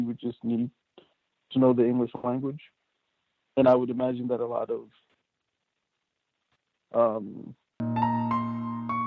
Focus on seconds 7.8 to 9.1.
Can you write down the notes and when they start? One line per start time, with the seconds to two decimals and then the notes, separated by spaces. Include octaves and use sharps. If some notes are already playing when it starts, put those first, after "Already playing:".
Already playing: A#2 D#4
7.96 A5
8.02 A#5
8.31 C6
8.89 C#6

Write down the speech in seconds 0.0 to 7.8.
would just need to know the English language, and I would imagine that a lot of um,